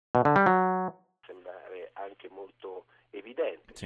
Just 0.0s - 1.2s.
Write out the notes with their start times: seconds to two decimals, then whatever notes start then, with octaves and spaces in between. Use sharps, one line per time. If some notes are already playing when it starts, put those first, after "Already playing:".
0.15 B2
0.25 D3
0.36 G3
0.46 F#3